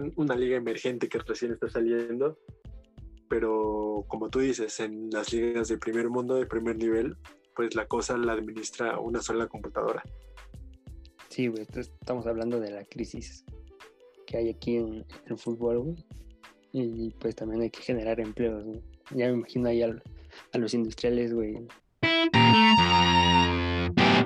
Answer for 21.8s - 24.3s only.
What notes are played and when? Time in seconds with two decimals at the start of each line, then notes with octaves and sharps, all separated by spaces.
22.04 E4
22.34 A#2 G4 A#5
22.53 A3
22.78 F2
23.98 F#2 A2 B3 G4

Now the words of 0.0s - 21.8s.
una liga emergente que recién está saliendo. Pero como tú dices, en las ligas de primer mundo, de primer nivel, pues la cosa la administra una sola computadora. Sí, güey, estamos hablando de la crisis que hay aquí en el fútbol, güey. Y pues también hay que generar empleos, Ya me imagino ahí a los industriales, güey,